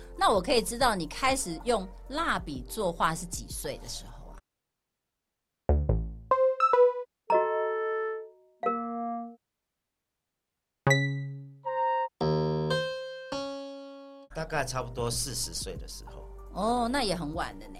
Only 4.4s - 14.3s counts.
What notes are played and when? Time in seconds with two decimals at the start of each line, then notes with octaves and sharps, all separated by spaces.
5.69 D2
5.89 A1
6.31 C5
6.60 E6
6.73 B4
7.30 F#4 A4 D#5 A#5
8.63 A#3 A#4 F5
10.87 C#3 B6
11.65 C5 A#5
12.21 D#2
12.71 C5
13.32 C#4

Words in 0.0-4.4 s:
那我可以知道你开始用蜡笔作画是几岁的时候啊？